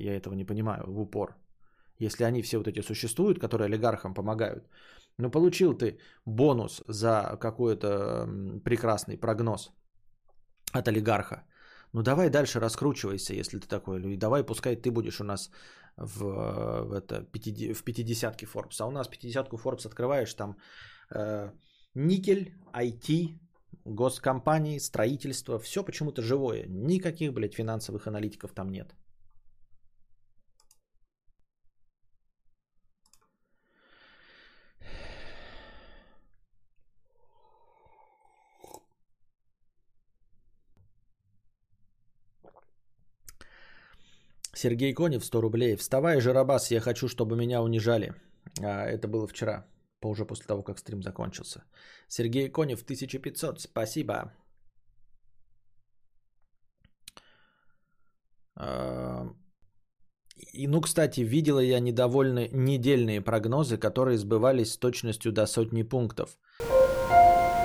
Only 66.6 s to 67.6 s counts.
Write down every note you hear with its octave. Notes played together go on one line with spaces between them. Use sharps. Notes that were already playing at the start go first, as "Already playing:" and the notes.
Already playing: A#4
C5
F5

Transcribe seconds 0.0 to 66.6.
Я этого не понимаю в упор. Если они все вот эти существуют, которые олигархам помогают. Ну, получил ты бонус за какой-то прекрасный прогноз от олигарха. Ну, давай дальше раскручивайся, если ты такой. И давай, пускай ты будешь у нас в, в, это, в 50-ке Forbes. А у нас 50-ку Forbes открываешь, там э, никель, IT, госкомпании, строительство, все почему-то живое. Никаких, блядь, финансовых аналитиков там нет. Сергей Конев, 100 рублей. Вставай, Жиробас, я хочу, чтобы меня унижали. А, это было вчера уже после того, как стрим закончился. Сергей Конев, 1500, спасибо. А, и, ну, кстати, видела я недовольны недельные прогнозы, которые сбывались с точностью до сотни пунктов.